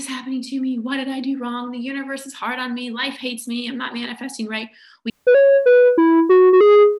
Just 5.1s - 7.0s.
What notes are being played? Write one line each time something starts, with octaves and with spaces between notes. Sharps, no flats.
B4
C#5
B4
E4
F#4
F#4
G#4